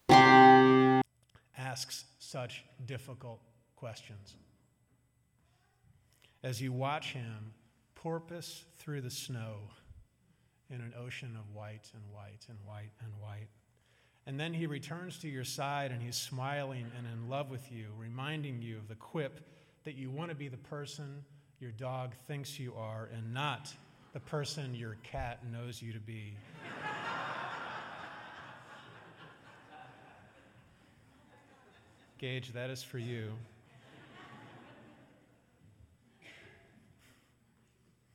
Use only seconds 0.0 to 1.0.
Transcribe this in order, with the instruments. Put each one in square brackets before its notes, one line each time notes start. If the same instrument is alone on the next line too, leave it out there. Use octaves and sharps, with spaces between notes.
[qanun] C3 G4 C6